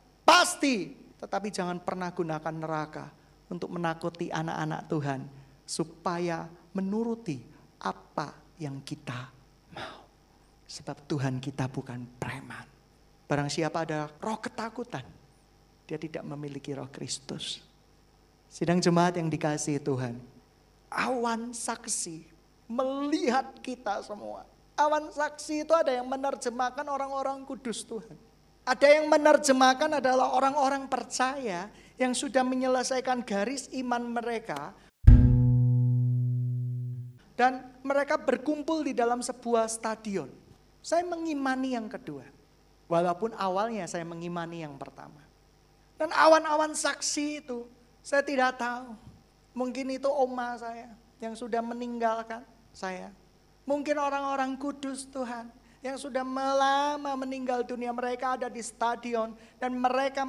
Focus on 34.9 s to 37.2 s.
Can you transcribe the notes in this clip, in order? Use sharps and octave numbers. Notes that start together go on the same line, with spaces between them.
B2